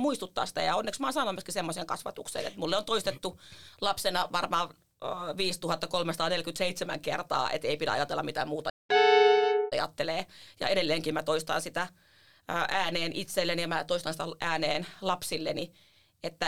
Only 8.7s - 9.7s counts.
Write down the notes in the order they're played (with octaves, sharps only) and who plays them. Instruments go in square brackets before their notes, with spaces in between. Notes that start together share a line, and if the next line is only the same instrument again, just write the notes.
[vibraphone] G#4 [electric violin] A4 F#5